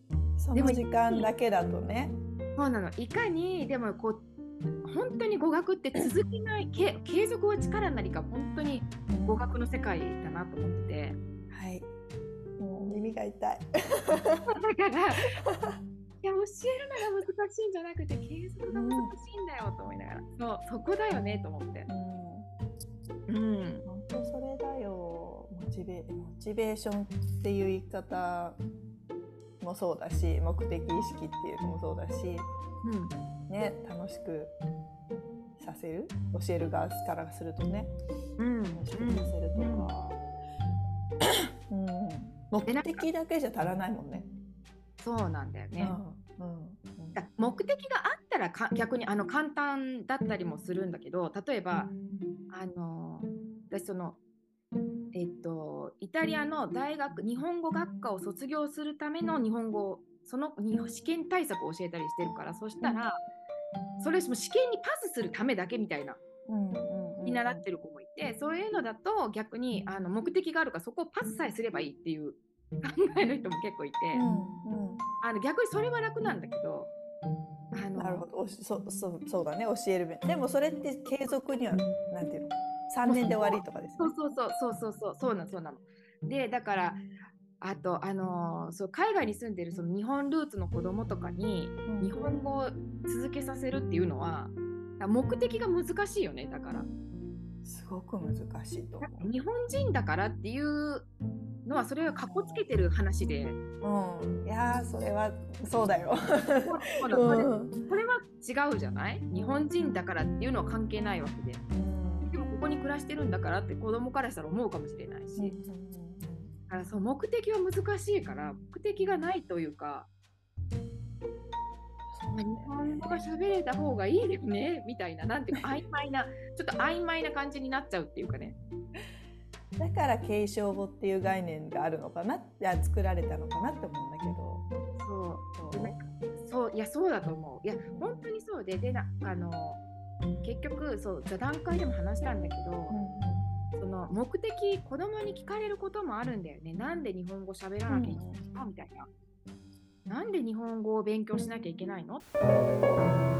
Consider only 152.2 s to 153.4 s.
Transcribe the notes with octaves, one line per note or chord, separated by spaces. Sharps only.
D5
B2 G#3 D#5
C#5
D5
C5
C#5
F2 C3 E3